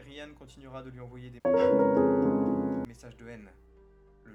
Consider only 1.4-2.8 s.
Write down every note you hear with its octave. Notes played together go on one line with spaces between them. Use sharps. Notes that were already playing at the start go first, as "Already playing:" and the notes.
F2 C#5
A#4
B4
C#3 G#3
A#4
F2 G#4
C#3 G#3
F2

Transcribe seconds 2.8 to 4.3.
messages de haine. Le